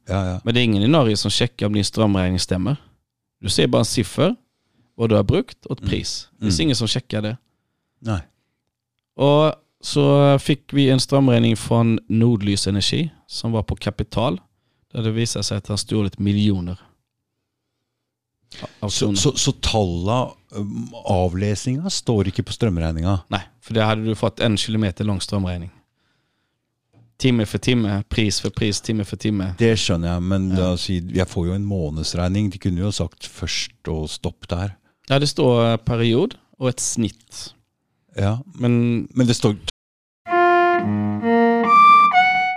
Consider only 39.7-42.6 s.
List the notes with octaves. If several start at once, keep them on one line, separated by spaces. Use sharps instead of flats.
F4
G#2
A#3
D6
F#5